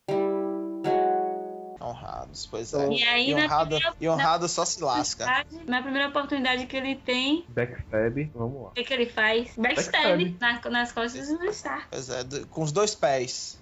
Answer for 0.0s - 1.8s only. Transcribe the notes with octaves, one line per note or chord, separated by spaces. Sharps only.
G3 E4
F#3 G#3 F#4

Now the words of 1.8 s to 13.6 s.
Honrados, pois é. E aí, E honrado, primeira- e honrado só se lasca. Na primeira oportunidade que ele tem, Backstab, vamos lá. o que, que ele faz? Backstab na- nas costas do Stark. Pois é, com os dois pés.